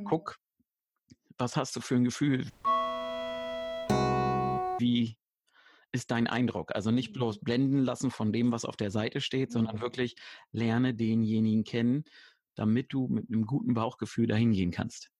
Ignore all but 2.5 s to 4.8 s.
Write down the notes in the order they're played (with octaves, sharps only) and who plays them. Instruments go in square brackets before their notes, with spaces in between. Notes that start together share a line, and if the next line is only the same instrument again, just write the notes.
[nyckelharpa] B3 E5 [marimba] C#6
[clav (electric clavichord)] C2 G#3 [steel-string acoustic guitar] F#4 [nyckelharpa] B4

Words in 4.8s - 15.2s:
Wie ist dein Eindruck? Also nicht bloß mhm. blenden lassen von dem, was auf der Seite steht, sondern mhm. wirklich lerne denjenigen kennen, damit du mit einem guten Bauchgefühl dahin gehen kannst.